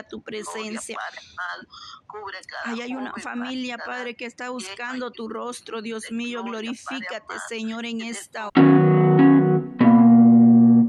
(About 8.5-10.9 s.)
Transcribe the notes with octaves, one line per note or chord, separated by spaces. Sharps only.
D#3 F#3 B3 C#4
C#4
B2 A#3 B3